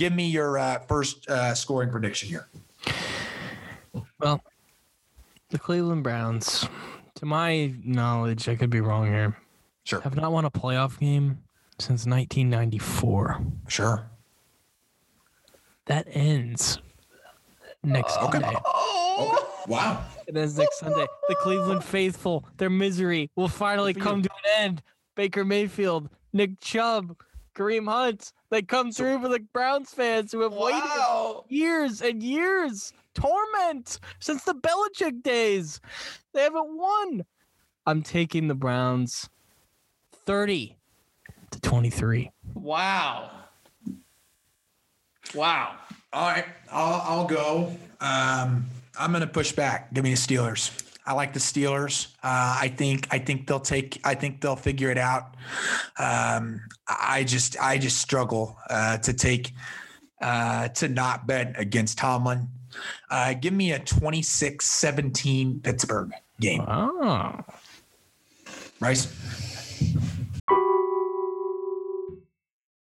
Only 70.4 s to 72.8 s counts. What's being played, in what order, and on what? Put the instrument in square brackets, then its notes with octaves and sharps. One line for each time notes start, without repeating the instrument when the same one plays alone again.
[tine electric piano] F#4 G4 B5 C#6